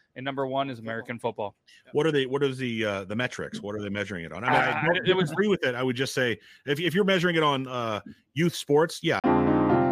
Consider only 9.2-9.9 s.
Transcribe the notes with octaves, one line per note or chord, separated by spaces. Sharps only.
F2 D3 G#3 C4 F4
D#4
C3 G3 C4 F4